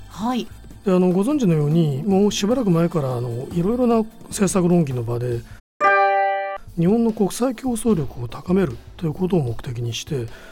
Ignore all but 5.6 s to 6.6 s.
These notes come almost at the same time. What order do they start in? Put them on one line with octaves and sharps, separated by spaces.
D5 G4 G5